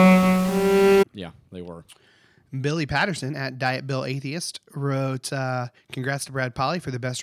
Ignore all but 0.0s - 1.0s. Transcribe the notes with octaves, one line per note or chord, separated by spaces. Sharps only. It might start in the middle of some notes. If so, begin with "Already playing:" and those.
Already playing: F#3
G3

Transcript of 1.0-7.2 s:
Yeah, they were. Billy Patterson at Diet Bill Atheist wrote, uh, "Congrats to Brad Polly for the best